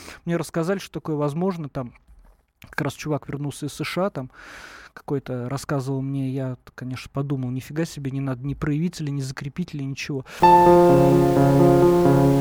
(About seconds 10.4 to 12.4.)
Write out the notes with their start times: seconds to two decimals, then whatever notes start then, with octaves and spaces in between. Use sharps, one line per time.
10.42 F3 A5
10.66 F3
10.89 C#3
11.12 F3
11.36 C#3
11.59 F3
11.82 F3
12.05 C#3